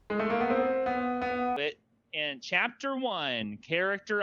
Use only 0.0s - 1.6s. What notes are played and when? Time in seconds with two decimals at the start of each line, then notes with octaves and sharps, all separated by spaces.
0.10 G#3
0.19 A3
0.30 A#3
0.40 B3
0.50 C4
0.86 B3
1.22 B3